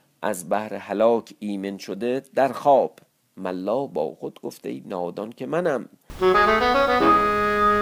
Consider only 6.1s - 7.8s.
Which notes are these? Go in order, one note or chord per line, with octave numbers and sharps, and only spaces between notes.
F#3
G#3
A3
B3
C#4
B3
C#3 E3 G#3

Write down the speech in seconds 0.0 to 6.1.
از بهر هلاک ایمن شده در خواب. ملا با خود گفته ای نادان که منم.